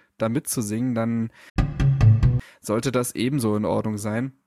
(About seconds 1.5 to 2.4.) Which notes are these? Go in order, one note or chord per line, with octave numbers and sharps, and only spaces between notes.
D3
C#3
A2
B2